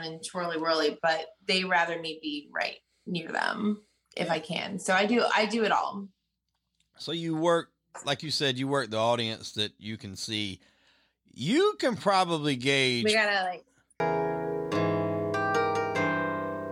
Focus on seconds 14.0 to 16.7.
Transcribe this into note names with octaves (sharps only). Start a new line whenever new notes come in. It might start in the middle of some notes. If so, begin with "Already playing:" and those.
Already playing: E2 C#3 E3 E4 G#4 A#4
G#2 E3
G4
A#4
A#4
G2 E3 C5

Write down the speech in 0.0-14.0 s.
and twirly whirly, but they rather me be right near them if I can. So I do I do it all. So you work, like you said, you work the audience that you can see. You can probably gauge. We gotta like